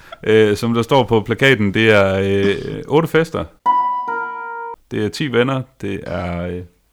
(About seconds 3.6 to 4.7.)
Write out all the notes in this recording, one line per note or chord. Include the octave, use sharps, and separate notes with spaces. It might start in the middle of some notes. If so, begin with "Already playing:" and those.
B5
A#4